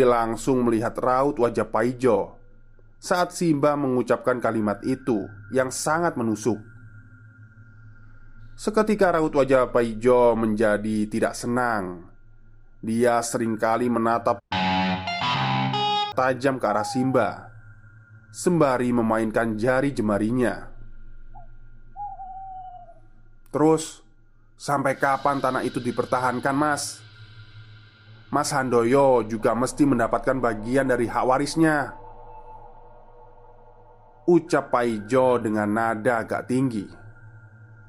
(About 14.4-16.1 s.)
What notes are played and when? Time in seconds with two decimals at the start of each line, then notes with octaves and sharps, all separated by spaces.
14.52 F#2
15.07 F5
15.21 E2 B2
15.36 C2
15.73 G#4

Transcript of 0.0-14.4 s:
langsung melihat raut wajah Paijo saat Simba mengucapkan kalimat itu yang sangat menusuk. Seketika raut wajah Paijo menjadi tidak senang. Dia sering kali menatap